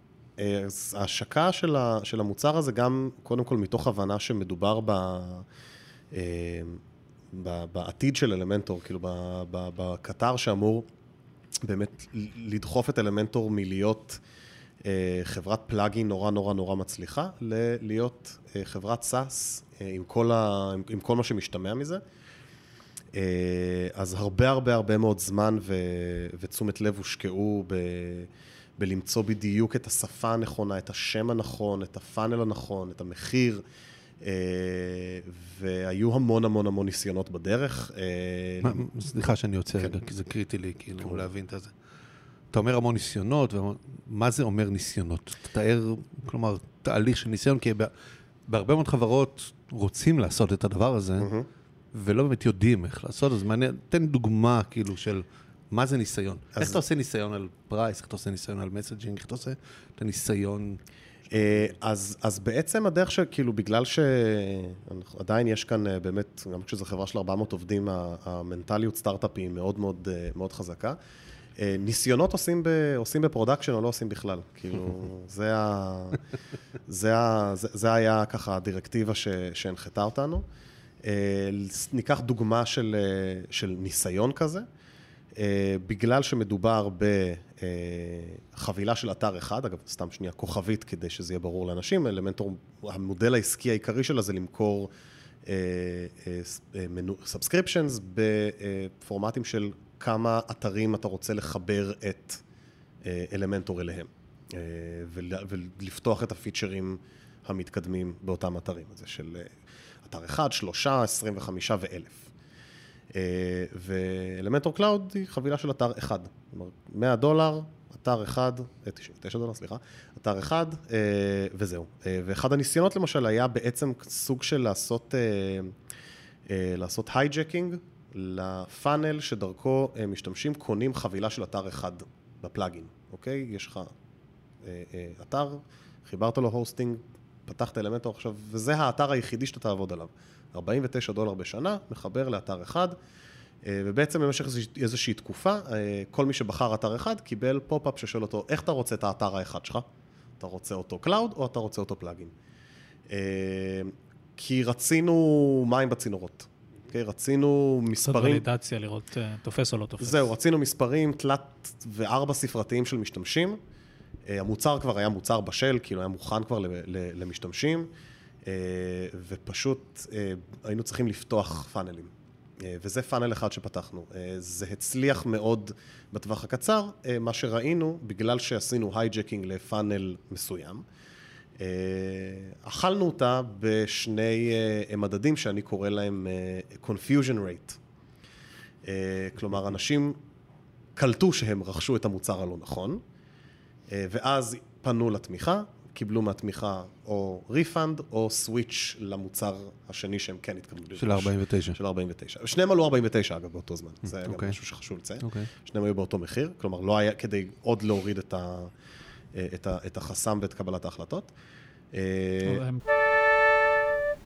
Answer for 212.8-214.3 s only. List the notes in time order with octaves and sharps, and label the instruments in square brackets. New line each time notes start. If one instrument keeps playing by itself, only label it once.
[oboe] A4 [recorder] D5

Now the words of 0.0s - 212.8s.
אז ההשקה של, ה, של המוצר הזה גם, קודם כל מתוך הבנה שמדובר ב... בעתיד של אלמנטור, כאילו בקטר שאמור באמת לדחוף את אלמנטור מלהיות חברת פלאגין נורא נורא נורא מצליחה, להיות אה, חברת סאס אה, עם כל, ה, עם כל מה שמשתמע מזה. אז הרבה הרבה הרבה מאוד זמן ו, ותשומת לב הושקעו ב, בלמצוא בדיוק את השפה הנכונה, את השם הנכון, את הפאנל הנכון, את המחיר. והיו המון המון המון ניסיונות בדרך. סליחה שאני עוצר רגע, כן. כי זה קריטי לי, כאילו, להבין את זה. אתה אומר המון ניסיונות, מה זה אומר ניסיונות? תאר, כלומר, תהליך של ניסיון, כי בהרבה מאוד חברות רוצים לעשות את הדבר הזה, mm-hmm. ולא באמת יודעים איך לעשות, אז מעניין, תן דוגמה כאילו של מה זה ניסיון. אז... איך אתה עושה ניסיון על price, איך אתה עושה ניסיון על messaging, איך אתה עושה את הניסיון אה, אז, אז בעצם הדרך שכאילו, בגלל שעדיין יש כאן אה, באמת, גם כשזו חברה של 400 עובדים, המנטליות סטארט-אפ היא מאוד מאוד, אה, מאוד חזקה. ניסיונות עושים, ב, עושים ב production או לא עושים בכלל, כאילו, זה, ה, זה, ה, זה, זה היה ככה הדירקטיבה ש, שהנחתה אותנו. ניקח דוגמה של, של ניסיון כזה. אה, בגלל שמדובר בחבילה של אתר אחד, אגב, סתם שנייה, כוכבית, כדי שזה יהיה ברור לאנשים, אלמנטור, המודל העסקי העיקרי שלה זה למכור subscriptions אה, אה, בפורמטים של כמה אתרים אתה רוצה לחבר את אלמנטור אליהם, ולפתוח את הפיצ'רים המתקדמים באותם אתרים, זה של אתר אחד, שלושה, עשרים וחמישה ואלף. אה, ואלמנטור Cloud היא חבילה של אתר אחד. כלומר, 100 דולר, אתר אחד, 99 אה, דולר, סליחה, אתר אחד, אה, וזהו. ואחד הניסיונות למשל היה בעצם סוג של לעשות, לעשות hijacking ל funnel שדרכו משתמשים קונים חבילה של אתר אחד ב plugin, אוקיי? יש לך אתר, חיברת לו hosting, פתחת אלמנטור עכשיו, וזה האתר היחידי שאתה תעבוד עליו. 49 דולר בשנה, מחבר לאתר אחד, אה, ובעצם במשך איזושהי תקופה, אה, כל מי שבחר אתר אחד קיבל פופ-אפ ששואל אותו, איך אתה רוצה את האתר האחד שלך? אתה רוצה אותו cloud או אתה רוצה אותו plugin? אה, כי רצינו מים בצינורות. אוקיי? רצינו מספרים... לעשות ולידציה, לראות תופס או לא תופס. זהו, רצינו מספרים תלת וארבע ספרתיים של משתמשים. המוצר כבר היה מוצר בשל, כאילו היה מוכן כבר למשתמשים. אה, ופשוט אה, היינו צריכים לפתוח funnelים. אה, וזה funnel אחד שפתחנו. זה הצליח מאוד בטווח הקצר, מה שראינו, בגלל שעשינו hijacking ל funnel מסוים, אכלנו אותה בשני מדדים שאני קורא להם confusion rate. כלומר, אנשים קלטו שהם רכשו את המוצר הלא נכון, ואז פנו לתמיכה, קיבלו מהתמיכה או refund או switch למוצר השני שהם כן התכוונו לרכוש. של 49. של 49. שניהם עלו 49 אגב באותו זמן, זה היה גם אוקיי. משהו שחשוב לציין. אוקיי. שניהם היו באותו מחיר, כלומר לא היה כדי עוד להוריד את, ה, את, ה, את החסם ואת קבלת ההחלטות. אה, הם